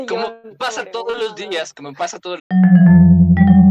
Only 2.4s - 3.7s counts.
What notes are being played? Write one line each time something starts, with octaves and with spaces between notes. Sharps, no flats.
F#3
F3
E3
F2 F3
G3
F#3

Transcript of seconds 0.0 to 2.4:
a Como llevar pasa sobre todos los días, como pasa todos